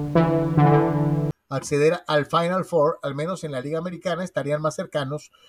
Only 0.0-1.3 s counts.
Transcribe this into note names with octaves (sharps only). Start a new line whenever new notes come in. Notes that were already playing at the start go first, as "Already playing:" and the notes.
Already playing: D3
E3
D3
E3
D3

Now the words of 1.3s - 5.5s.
acceder al Final Four, al menos en la Liga Americana, estarían más cercanos